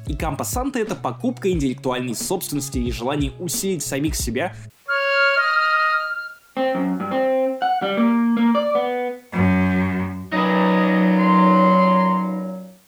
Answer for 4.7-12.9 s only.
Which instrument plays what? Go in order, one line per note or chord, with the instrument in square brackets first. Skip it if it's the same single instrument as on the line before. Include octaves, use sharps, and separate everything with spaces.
[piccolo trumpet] C#5 [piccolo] F6
[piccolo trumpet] D#5
[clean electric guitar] C4
F#2
G2
C4
F#5
G3
A#3
A#3
D5
B3
[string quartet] F#2
[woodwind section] F#2 A#2 F#3 [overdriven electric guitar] D#4 B4 [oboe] D#5
[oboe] C6